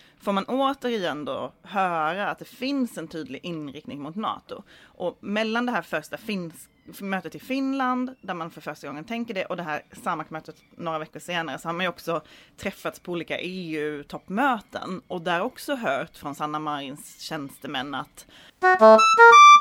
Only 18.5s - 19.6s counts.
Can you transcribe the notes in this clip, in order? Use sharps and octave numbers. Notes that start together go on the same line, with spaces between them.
F#4
A3
E6
A#4
D6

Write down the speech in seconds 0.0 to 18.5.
får man återigen då höra att det finns en tydlig inriktning mot NATO. Och mellan det här första finska mötet i Finland, där man för första gången tänker det, och det här SAMAK-mötet några veckor senare, så har man ju också träffats på olika EU-toppmöten och där också hört från Sanna Marins tjänstemän att